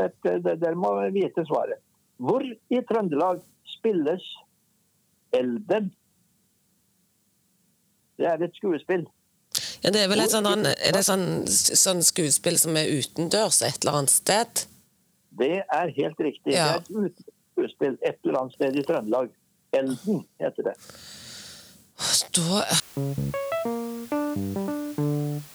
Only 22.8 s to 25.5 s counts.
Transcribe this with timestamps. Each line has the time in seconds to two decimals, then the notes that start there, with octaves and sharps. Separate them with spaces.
22.97 C#3
23.18 C#2
23.34 C#5
23.52 E5
23.65 A#3
24.12 D4
24.36 G2
24.56 G3
24.68 D4
24.98 D3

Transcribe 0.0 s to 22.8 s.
slett, eh, dere må vite svaret. Hvor i Trøndelag spilles Elden? Det er et skuespill. ja det er vel et sånn, er det sånn, sånn skuespill som er utendørs et eller annet sted? Det er helt riktig. Ja. Det er et skuespill et eller annet sted i Trøndelag. Elden heter det. Da,